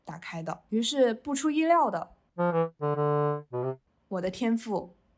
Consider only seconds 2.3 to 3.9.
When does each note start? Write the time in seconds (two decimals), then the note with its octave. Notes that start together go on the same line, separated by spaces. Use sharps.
2.39 F3
2.52 E3
2.82 D3
2.96 D3
3.53 B2
3.63 C3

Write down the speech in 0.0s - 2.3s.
打开的，于是不出意料的，